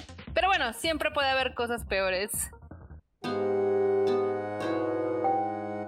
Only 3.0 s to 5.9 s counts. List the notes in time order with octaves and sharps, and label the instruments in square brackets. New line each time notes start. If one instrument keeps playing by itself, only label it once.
[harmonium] G#2 G#3 F#5 [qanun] B3 C5 F5 [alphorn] G4
[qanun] B3 A5
[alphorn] B2 [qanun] E4 C5 C#5
[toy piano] G5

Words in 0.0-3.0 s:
pero bueno, siempre puede haber cosas peores.